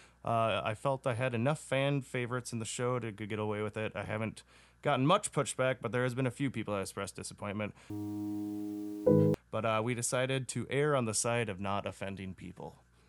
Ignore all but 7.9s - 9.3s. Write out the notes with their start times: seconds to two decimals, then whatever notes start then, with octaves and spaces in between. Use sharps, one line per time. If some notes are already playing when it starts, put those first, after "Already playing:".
Already playing: G#2
9.06 G#2 D#3 G#3 B4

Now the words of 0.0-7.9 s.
Uh, I felt I had enough fan favorites in the show to get away with it. I haven't gotten much pushback, but there has been a few people that expressed disappointment.